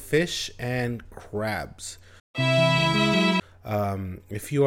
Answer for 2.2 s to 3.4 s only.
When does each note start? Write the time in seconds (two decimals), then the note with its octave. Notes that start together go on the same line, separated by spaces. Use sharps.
2.38 C3 E4 E5
2.57 E3
2.76 C#2
2.94 G#3
3.14 F#3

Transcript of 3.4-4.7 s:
Um, a few